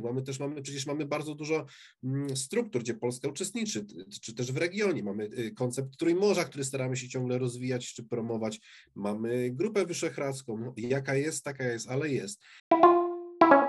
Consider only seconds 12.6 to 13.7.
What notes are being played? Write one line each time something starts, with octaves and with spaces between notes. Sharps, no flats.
E4
F4
E4
C#4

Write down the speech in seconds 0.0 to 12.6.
Mamy też, mamy, przecież mamy bardzo dużo mm, struktur, gdzie Polska uczestniczy, czy też w regionie. Mamy y, koncept Trójmorza, który staramy się ciągle rozwijać czy promować. Mamy Grupę Wyszehradzką. Jaka jest, taka jest, ale jest.